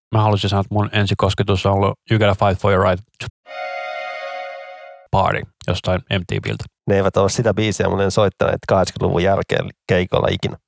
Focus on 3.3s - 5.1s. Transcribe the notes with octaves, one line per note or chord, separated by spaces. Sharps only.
C#5 D#5 F5 F#5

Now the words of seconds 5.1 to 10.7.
Party jostain MTVltä. Ne eivät ole sitä biisiä muuten soittaneet 80-luvun jälkeen keikolla ikinä.